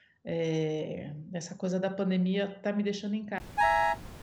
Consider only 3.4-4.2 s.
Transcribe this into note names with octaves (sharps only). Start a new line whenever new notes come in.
E5 G#5 A#5